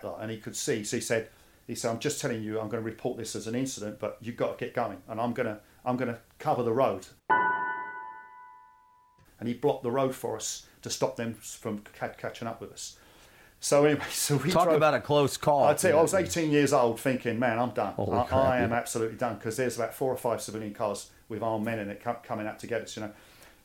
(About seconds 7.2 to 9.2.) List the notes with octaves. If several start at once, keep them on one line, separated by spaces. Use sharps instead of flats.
A5 B5 F#6